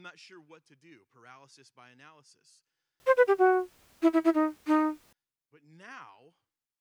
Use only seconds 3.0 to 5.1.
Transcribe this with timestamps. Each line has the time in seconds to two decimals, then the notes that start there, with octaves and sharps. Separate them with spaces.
3.07 C5
3.17 B4
3.28 G4
3.39 F#4
4.02 E4
4.13 E4
4.24 E4
4.34 D#4
4.67 D#4